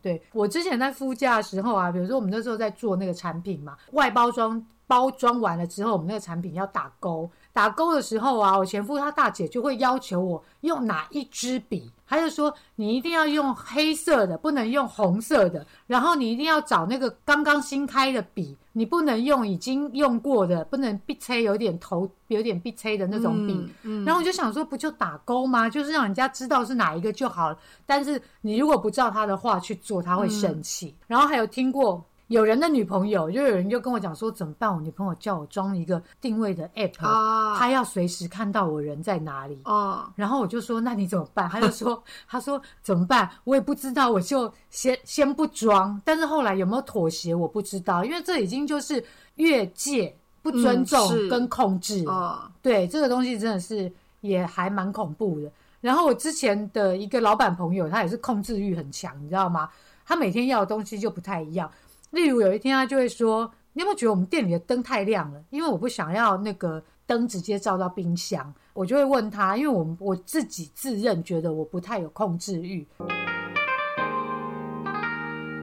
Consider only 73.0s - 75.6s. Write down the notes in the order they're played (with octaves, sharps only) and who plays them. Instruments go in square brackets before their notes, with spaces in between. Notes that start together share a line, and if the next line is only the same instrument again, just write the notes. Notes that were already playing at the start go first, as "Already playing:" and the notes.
Already playing: [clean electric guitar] G2 F3 G#3
G#4
A#4
D5
C5
D5
D#2 D#3 G#3 C5
G4
G#4
A#4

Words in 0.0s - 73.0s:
对我之前在夫家的时候啊，比如说我们那时候在做那个产品嘛，外包装包装完了之后，我们那个产品要打勾，打勾的时候啊，我前夫他大姐就会要求我用哪一支笔，他就说你一定要用黑色的，不能用红色的，然后你一定要找那个刚刚新开的笔，你不能用已经用过的，不能必吹有点头有点必吹的那种笔。然后我就想说，不就打勾吗？就是让人家知道是哪一个就好了。但是你如果不照他的话去做，他会生气。然后还有听过。有人的女朋友，就有人就跟我讲说怎么办？我女朋友叫我装一个定位的 app，、啊她要随时看到我人在哪里。哦，然后我就说：“那你怎么办？”他就说：“他说怎么办？我也不知道，我就先先不装。但是后来有没有妥协，我不知道，因为这已经就是越界、不尊重跟控制了。哦，对，这个东西真的是也还蛮恐怖的。然后我之前的一个老板朋友，他也是控制欲很强，你知道吗？他每天要的东西就不太一样。例如有一天他就会说：“你有没有觉得我们店里的灯太亮了？因为我不想要那个灯直接照到冰箱。”我就会问他，因为我们我自己自认觉得我不太有控制欲。